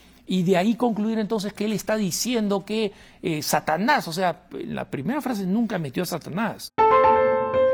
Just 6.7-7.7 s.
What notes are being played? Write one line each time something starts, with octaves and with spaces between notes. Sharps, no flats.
A4 A5
C5 C6
A4 A5
C5
C5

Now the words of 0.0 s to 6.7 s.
Y de ahí concluir entonces que él está diciendo que eh, Satanás, o sea, en la primera frase nunca metió a Satanás.